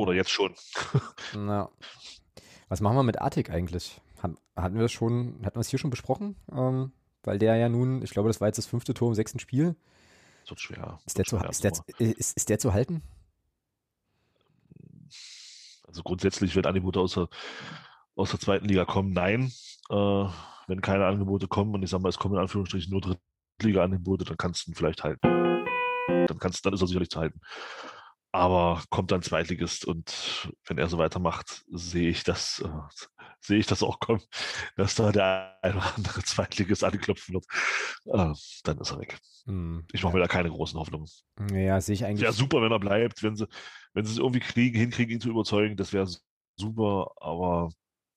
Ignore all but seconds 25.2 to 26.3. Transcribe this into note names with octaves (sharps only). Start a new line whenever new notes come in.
F3 B3 G#4
G#4
B4
F3 C4